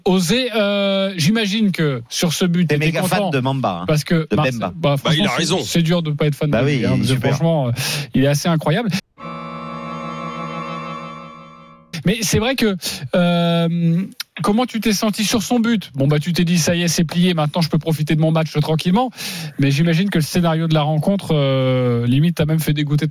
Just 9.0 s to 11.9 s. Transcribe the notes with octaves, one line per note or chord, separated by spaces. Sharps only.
D#2 E3 C#5 C6 D6 E6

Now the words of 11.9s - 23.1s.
Mais c'est vrai que euh, comment tu t'es senti sur son but? Bon bah tu t'es dit ça y est, c'est plié. Maintenant, je peux profiter de mon match tranquillement. Mais j'imagine que le scénario de la rencontre, euh, limite, t'as même fait dégoûter de